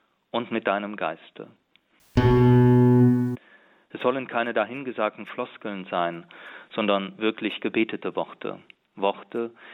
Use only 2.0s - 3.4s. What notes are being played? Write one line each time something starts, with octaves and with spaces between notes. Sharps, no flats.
B2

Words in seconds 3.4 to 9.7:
Es sollen keine dahingesagten Floskeln sein, sondern wirklich gebetete Worte. Worte,